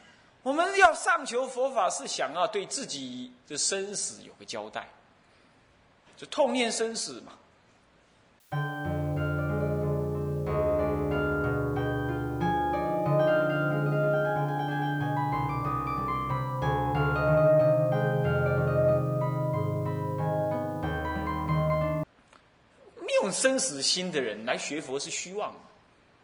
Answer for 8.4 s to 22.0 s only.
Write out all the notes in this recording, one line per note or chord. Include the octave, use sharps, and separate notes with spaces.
D3 G5
F2
F2 F5
D5
G#3
D5
D3
C4
D2 D#5
G#3 D5
B3 F5
B2
B2 G5
F4
F3 G#5
D#4 D5
D3 D#5
G5
F5
C4
F5
G#3 F5
D#5
F5
F4
G5
G#5
D3 G5
G#5
G5
D4 G#5
G5
B2 G#5
B5
C2 C6
D6
C2 D#6
D6
G3
C6
C3 B5
D2 G#5
D2 F5
D#5
D#3
D#5
C3 D#5
G#3 G5
F2 F5
D5
D#3
D#5
G3 D#5
D#4 B5
G#2 C6
C4 B5
D#3 G#5
B3
D#2 G5
B5
G3
C6
D#3 C6
C6
D4